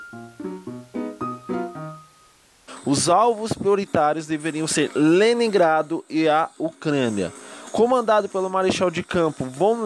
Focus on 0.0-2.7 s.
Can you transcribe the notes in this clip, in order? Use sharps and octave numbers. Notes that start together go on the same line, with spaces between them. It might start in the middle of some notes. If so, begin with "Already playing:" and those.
Already playing: F6
A#2
F#3 D4
B2
G#3 B3 D#4
B2 D#6
F#3 B3 F4
D#3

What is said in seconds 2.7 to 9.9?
Os alvos prioritários deveriam ser Leningrado e a Ucrânia. Comandado pelo Marechal de Campo von